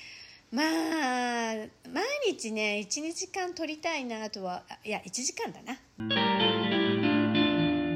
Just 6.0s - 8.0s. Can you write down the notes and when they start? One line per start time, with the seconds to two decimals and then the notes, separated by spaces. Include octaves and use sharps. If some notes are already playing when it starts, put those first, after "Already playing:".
Already playing: A2
6.11 C#5
6.16 G3 G4 A#4
6.40 A2 F4 A4
6.63 G3
6.71 E4 G4
6.87 A2
7.03 D4 F4
7.11 A2
7.34 E2 D4 F4
7.58 E2